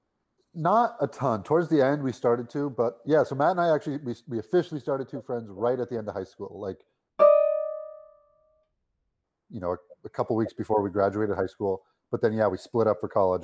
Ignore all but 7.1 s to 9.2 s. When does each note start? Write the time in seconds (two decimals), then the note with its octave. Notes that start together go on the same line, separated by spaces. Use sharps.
7.19 D5 D#5